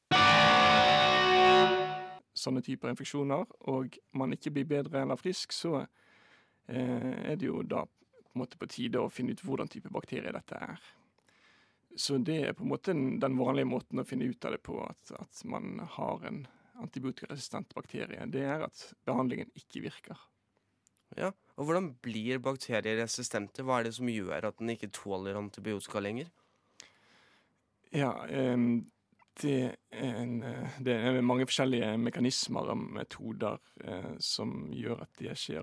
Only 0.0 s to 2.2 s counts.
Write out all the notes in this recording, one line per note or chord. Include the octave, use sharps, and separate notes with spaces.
F#4 D5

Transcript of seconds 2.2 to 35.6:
sånne typer infeksjoner, og man ikke blir bedre eller frisk, så eh, er det jo da på en måte på tide å finne ut hvordan type bakterie dette er. Så det er på en måte den vanlige måten å finne ut av det på, at, at man har en antibiotikaresistent bakterie. Det er at behandlingen ikke virker. Ja, og Hvordan blir bakterier resistente? Hva er det som gjør at den ikke tåler antibiotika lenger? Ja, er, en, det er, mange forskjellige mekanismer og metoder eh, som gjør at det skjer.